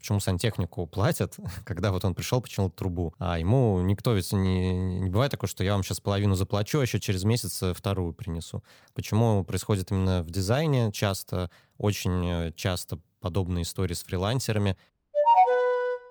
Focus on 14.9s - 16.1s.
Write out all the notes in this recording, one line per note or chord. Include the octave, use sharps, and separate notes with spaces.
D5
A#5
F#5
B4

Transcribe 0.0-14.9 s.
Почему сантехнику платят, когда вот он пришел, починил трубу? А ему никто ведь не, не бывает такое, что я вам сейчас половину заплачу, а еще через месяц э, вторую принесу. Почему происходит именно в дизайне часто? Очень часто подобные истории с фрилансерами.